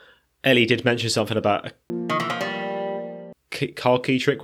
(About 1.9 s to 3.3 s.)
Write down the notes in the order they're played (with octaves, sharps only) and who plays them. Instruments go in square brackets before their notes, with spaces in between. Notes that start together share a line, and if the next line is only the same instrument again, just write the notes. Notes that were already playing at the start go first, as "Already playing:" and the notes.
Already playing: [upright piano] F3 A#3
[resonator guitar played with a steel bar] D#3
E3
F3
G3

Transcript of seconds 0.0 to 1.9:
Ellie did mention something about a